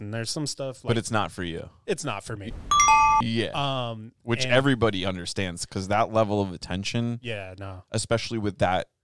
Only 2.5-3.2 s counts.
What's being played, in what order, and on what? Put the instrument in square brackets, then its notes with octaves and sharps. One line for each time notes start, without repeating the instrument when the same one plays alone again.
[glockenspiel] D6
C7
A5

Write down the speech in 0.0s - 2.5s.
And there's some stuff like but it's not for you, it's not for me.